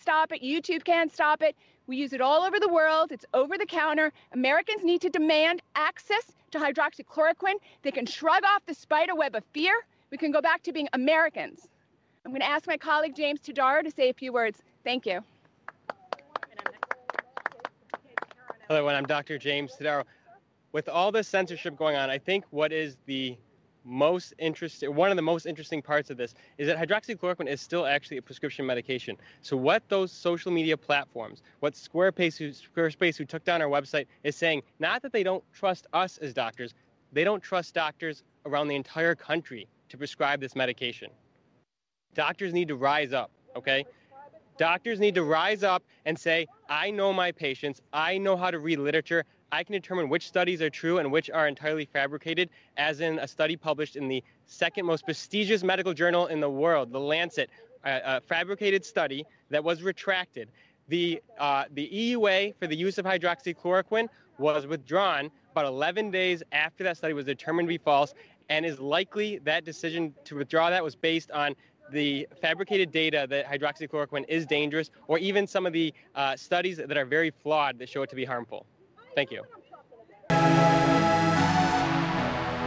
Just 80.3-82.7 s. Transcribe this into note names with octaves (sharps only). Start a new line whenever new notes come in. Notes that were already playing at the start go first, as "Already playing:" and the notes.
Already playing: D#2 C#3 E3 E5 G#5
D#2 C#3 E3 E5 G#5
G#2 E3
F#2 C#3 E3 F#5 A5
F#2 C#3 E3
E2 B2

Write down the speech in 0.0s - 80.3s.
stop it. YouTube can't stop it. We use it all over the world. It's over the counter. Americans need to demand access to hydroxychloroquine. They can shrug off the spider web of fear. We can go back to being Americans. I'm going to ask my colleague James Todaro to say a few words. Thank you. Hello, and I'm Dr. James Todaro. With all this censorship going on, I think what is the most interesting, one of the most interesting parts of this is that hydroxychloroquine is still actually a prescription medication. So what those social media platforms, what Squarespace, who, Squarespace, who took down our website, is saying, not that they don't trust us as doctors, they don't trust doctors around the entire country to prescribe this medication. Doctors need to rise up, okay? Doctors need to rise up and say, I know my patients, I know how to read literature, I can determine which studies are true and which are entirely fabricated, as in a study published in the second most prestigious medical journal in the world, The Lancet, a, a fabricated study that was retracted. The, uh, the EUA for the use of hydroxychloroquine was withdrawn about 11 days after that study was determined to be false, and is likely that decision to withdraw that was based on the fabricated data that hydroxychloroquine is dangerous, or even some of the uh, studies that are very flawed that show it to be harmful. Thank you.